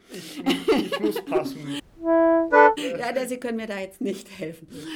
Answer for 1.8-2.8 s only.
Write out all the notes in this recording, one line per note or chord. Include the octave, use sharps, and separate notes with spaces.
E4
D4 A4 B4